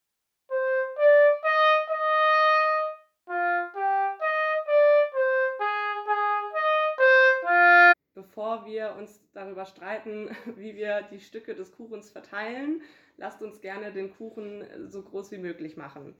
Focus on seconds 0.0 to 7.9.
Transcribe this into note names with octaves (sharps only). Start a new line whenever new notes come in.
C5
D5
D#5
D#5
F4
G4
D#5
D5
C5
G#4
G#4
D#5
C5
F4